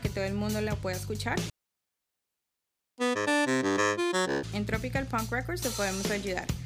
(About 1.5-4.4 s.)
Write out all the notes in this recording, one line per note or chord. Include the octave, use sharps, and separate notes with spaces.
B3
G#2
D4
C3
G2
G#2
F4
F#3
C#2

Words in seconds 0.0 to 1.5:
que todo el mundo lo pueda escuchar?